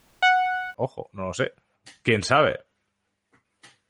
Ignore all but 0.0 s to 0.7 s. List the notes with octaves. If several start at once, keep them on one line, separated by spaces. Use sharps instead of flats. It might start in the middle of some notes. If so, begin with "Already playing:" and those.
F#5